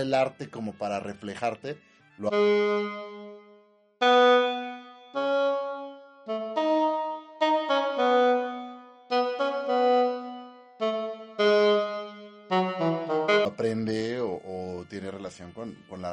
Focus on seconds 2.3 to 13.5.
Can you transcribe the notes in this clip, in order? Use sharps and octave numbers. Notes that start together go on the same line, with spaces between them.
G#3
B3
C#4
A3
D#4
D#4
C#4
B3
B3
C#4
B3
A3
G#3
F#3
E3
D#3
G#3